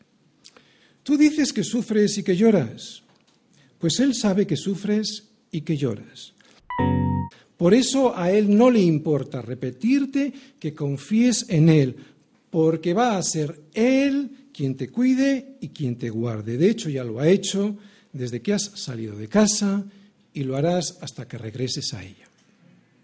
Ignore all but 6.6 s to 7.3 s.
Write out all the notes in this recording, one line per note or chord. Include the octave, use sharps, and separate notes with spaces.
B5
F#2 C#3 F#3 B3 A#5